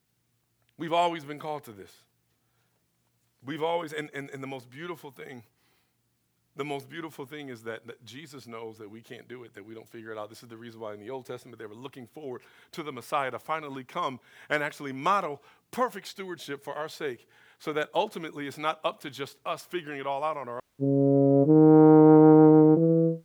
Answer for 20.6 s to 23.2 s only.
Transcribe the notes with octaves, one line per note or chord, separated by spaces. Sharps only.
C#3
D#3
E3